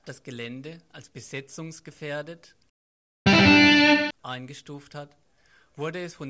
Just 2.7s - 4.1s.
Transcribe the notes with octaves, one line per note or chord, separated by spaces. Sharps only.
G3
E4
G3
D4